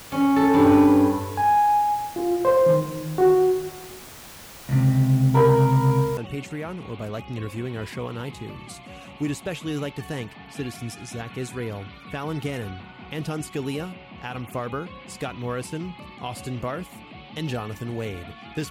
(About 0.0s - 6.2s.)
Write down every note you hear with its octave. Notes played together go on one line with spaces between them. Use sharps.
C#4
A4
G2
B4
G#5
F4
C5
D#3
F#4
C#2 C3
A#4 B5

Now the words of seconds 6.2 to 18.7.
on Patreon or by liking and reviewing our show on iTunes. We'd especially like to thank citizens Zach Israel, Fallon Gannon, Anton Scalia, Adam Farber, Scott Morrison, Austin Barth, and Jonathan Wade. This